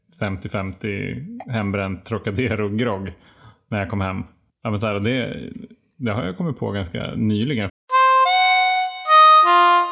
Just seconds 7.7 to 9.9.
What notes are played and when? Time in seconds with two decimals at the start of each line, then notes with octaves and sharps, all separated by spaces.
7.92 C5
8.26 F#5
9.08 D#5
9.45 F4